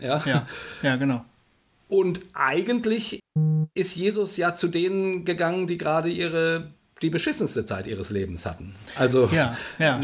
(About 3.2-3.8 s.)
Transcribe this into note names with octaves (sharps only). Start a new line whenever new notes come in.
D#3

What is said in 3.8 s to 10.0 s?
ist Jesus ja zu denen gegangen, die gerade ihre die beschissenste Zeit ihres Lebens hatten. Also ja, ja, ne?